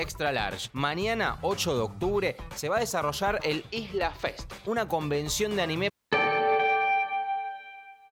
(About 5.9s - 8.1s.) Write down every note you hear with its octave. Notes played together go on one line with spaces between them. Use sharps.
A4 D5 G5
G5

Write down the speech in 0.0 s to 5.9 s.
extra large. Mañana, 8 de octubre, se va a desarrollar el Isla Fest, una convención de anime